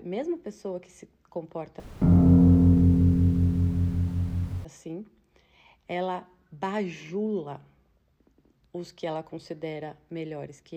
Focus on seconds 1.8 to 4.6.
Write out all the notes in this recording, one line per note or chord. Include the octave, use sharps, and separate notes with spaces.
F#1 F2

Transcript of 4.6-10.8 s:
assim, ela bajula os que ela considera melhores que